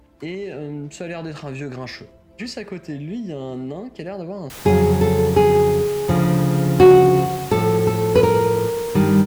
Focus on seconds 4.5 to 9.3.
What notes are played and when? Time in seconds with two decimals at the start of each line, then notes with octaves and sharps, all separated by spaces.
4.65 F2 C#3 F#3 G#4
5.01 A4
5.36 G#4
6.08 D2 C#3 F3
6.80 F#4
7.51 A2 F3 A4
7.87 A4
8.15 B4
8.23 A#4
8.94 G2 D#3 G3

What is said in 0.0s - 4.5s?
et ça a l'air d'être un vieux grincheux. Juste à côté de lui, il y a un nain qui a l'air d'avoir un